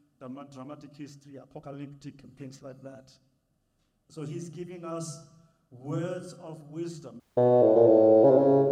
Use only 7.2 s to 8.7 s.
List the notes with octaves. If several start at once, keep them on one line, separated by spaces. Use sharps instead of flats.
B2
A2
A#2
A2
C#3
C3
C#3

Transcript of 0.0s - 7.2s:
dramatic history, apocalyptic, and things like that. So he's giving us words of wisdom.